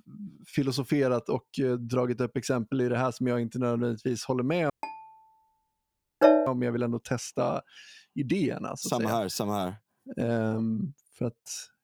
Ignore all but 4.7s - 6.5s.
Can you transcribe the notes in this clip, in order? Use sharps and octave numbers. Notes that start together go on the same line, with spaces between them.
A5
D#4 B4 C#5 D5 E5 A5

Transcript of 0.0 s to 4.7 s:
filosoferat och eh, dragit upp exempel i det här som jag inte nödvändigtvis håller med